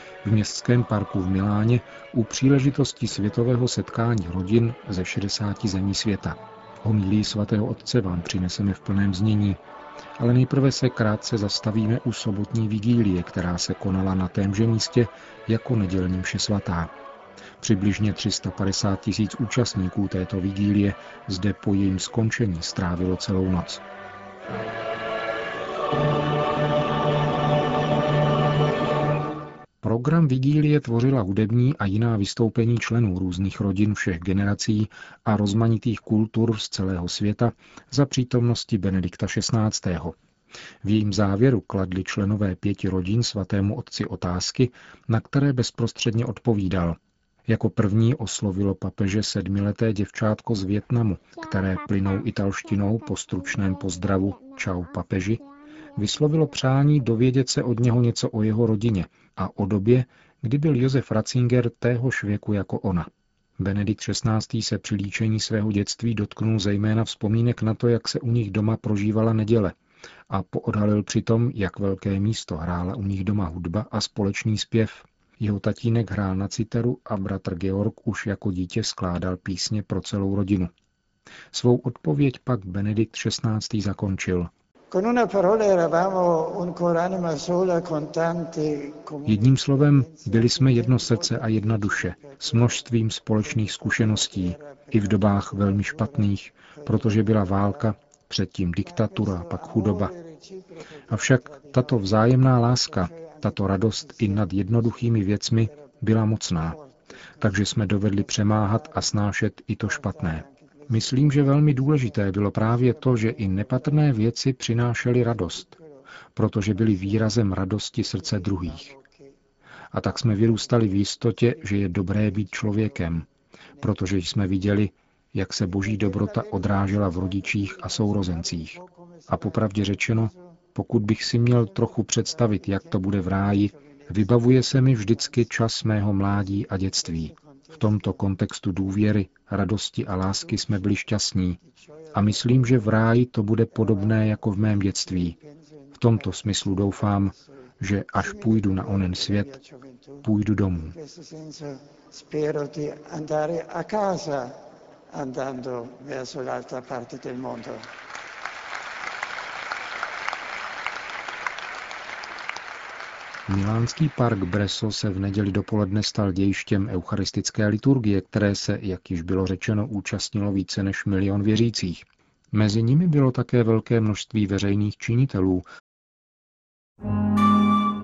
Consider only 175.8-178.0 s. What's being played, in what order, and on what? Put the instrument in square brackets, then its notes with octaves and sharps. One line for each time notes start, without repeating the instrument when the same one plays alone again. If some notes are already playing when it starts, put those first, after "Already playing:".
[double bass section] G1 G#3
[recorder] D6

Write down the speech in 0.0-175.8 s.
v městském parku v Miláně u příležitosti světového setkání rodin ze 60 zemí světa. Homílí svatého otce vám přineseme v plném znění, ale nejprve se krátce zastavíme u sobotní vigílie, která se konala na témže místě jako nedělní mše svatá. Přibližně 350 tisíc účastníků této vigílie zde po jejím skončení strávilo celou noc. Program vigílie tvořila hudební a jiná vystoupení členů různých rodin všech generací a rozmanitých kultur z celého světa za přítomnosti Benedikta XVI. V jejím závěru kladli členové pěti rodin svatému otci otázky, na které bezprostředně odpovídal. Jako první oslovilo papeže sedmileté děvčátko z Větnamu, které plynou italštinou po stručném pozdravu Čau papeži, vyslovilo přání dovědět se od něho něco o jeho rodině a o době, kdy byl Josef Ratzinger téhož věku jako ona. Benedikt XVI. se při líčení svého dětství dotknul zejména vzpomínek na to, jak se u nich doma prožívala neděle a poodhalil přitom, jak velké místo hrála u nich doma hudba a společný zpěv. Jeho tatínek hrál na citeru a bratr Georg už jako dítě skládal písně pro celou rodinu. Svou odpověď pak Benedikt XVI. zakončil. Jedním slovem, byli jsme jedno srdce a jedna duše, s množstvím společných zkušeností, i v dobách velmi špatných, protože byla válka, předtím diktatura, pak chudoba. Avšak tato vzájemná láska, tato radost i nad jednoduchými věcmi byla mocná, takže jsme dovedli přemáhat a snášet i to špatné. Myslím, že velmi důležité bylo právě to, že i nepatrné věci přinášely radost, protože byly výrazem radosti srdce druhých. A tak jsme vyrůstali v jistotě, že je dobré být člověkem, protože jsme viděli, jak se boží dobrota odrážela v rodičích a sourozencích. A popravdě řečeno, pokud bych si měl trochu představit, jak to bude v ráji, vybavuje se mi vždycky čas mého mládí a dětství. V tomto kontextu důvěry, radosti a lásky jsme byli šťastní a myslím, že v ráji to bude podobné jako v mém dětství. V tomto smyslu doufám, že až půjdu na onen svět, půjdu domů. andando verso l'altra parte del mondo. Milánský park Breso se v neděli dopoledne stal dějištěm eucharistické liturgie, které se, jak již bylo řečeno, účastnilo více než milion věřících. Mezi nimi bylo také velké množství veřejných činitelů,